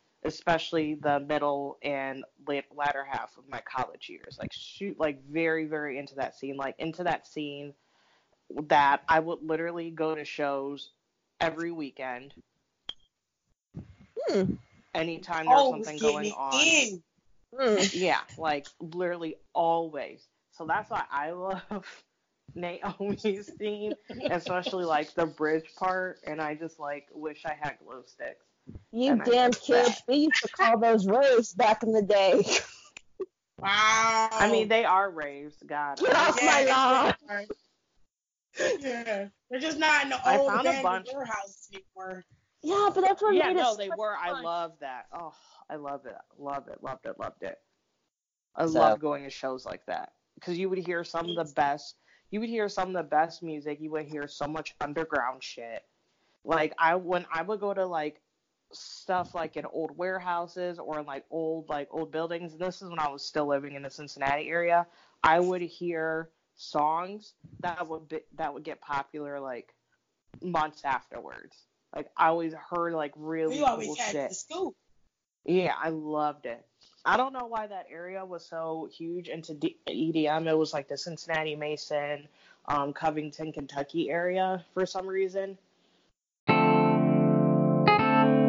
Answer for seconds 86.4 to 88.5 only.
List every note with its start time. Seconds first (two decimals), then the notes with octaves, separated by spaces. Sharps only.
86.49 D3 F3 A3 C4 A4
87.88 G#4
87.98 D3 A3 C4 A4